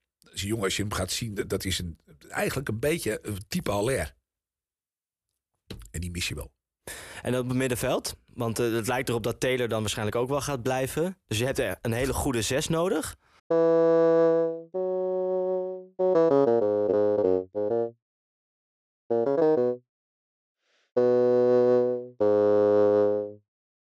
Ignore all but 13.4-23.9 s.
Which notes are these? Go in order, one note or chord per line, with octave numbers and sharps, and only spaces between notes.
E3
F#3
F#3
E3
C#3
A#2
G#2
F#2
G#2
G#2
F#2
G#2
A#2
A#2
C#3
E3
D#3
B2
B2
G#2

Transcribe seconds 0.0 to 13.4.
Dat is een jongen, als je hem gaat zien, dat- dat is een, eigenlijk een beetje een type Haller. En die mis je wel. En op het middenveld. Want eh, het lijkt erop dat Taylor dan waarschijnlijk ook wel gaat blijven. Dus je hebt er een hele goede zes nodig.